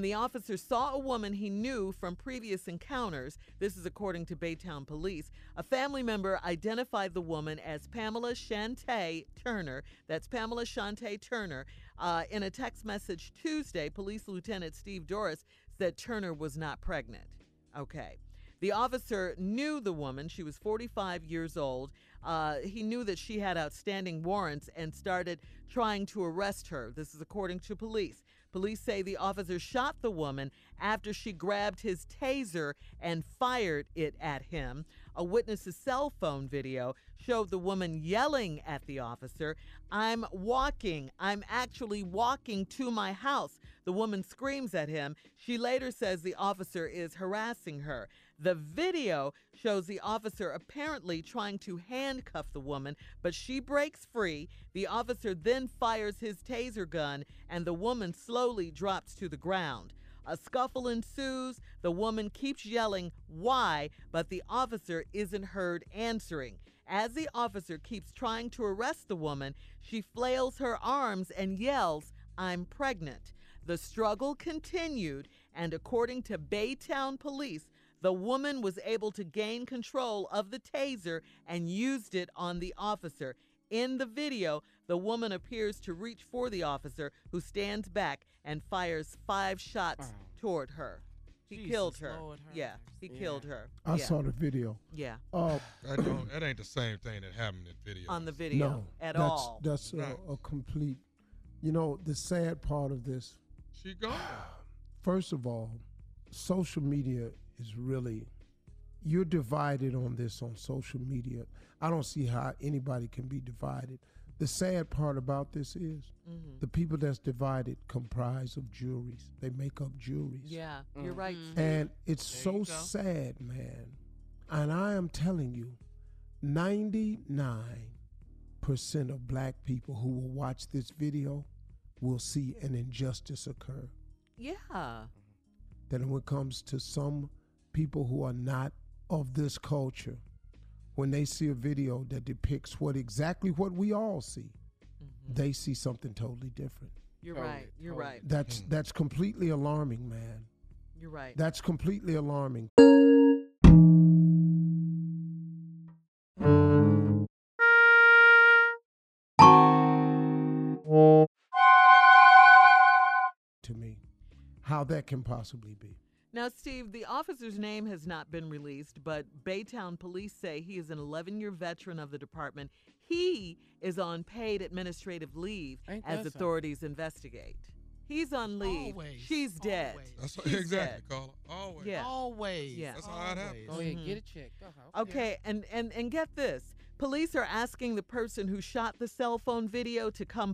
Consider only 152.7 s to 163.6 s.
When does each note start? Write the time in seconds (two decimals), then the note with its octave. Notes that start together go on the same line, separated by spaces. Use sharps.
152.78 C#4 A#4
153.64 E3 D#4
156.38 F#2 D3
156.76 G#2
157.61 A#4
159.39 D#3 C4 F#4 A5 A#5 C#6
160.87 D#3
161.54 F#5 G5 C6 F#6